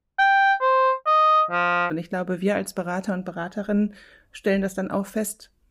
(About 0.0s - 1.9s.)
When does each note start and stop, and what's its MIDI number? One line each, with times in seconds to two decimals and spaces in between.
0.19 0.53 79
0.61 0.91 72
1.06 1.41 75
1.51 1.86 53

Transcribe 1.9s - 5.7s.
Und ich glaube, wir als Berater und Beraterinnen stellen das dann auch fest